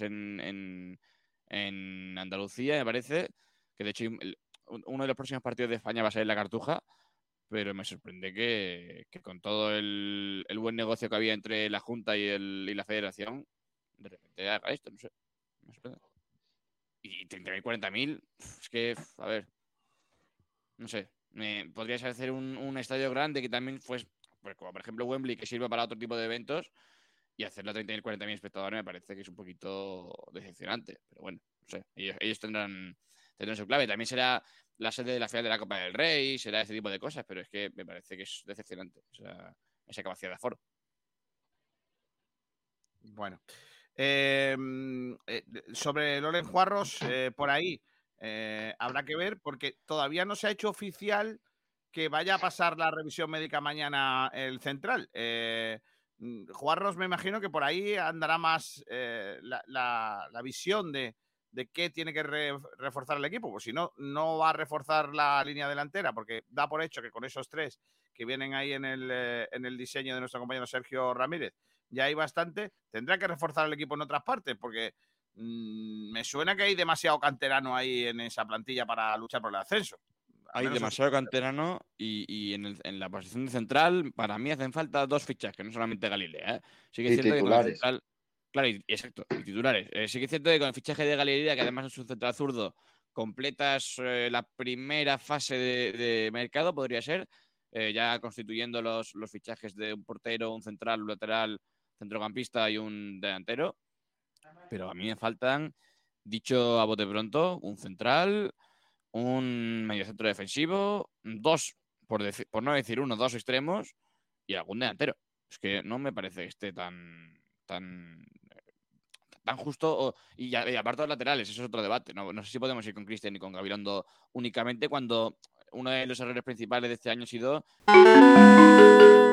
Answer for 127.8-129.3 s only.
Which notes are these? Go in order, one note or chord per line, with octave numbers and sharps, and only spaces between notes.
G#3
F#4
A3
C#4
B3
G#3
D#4
G#4
G#4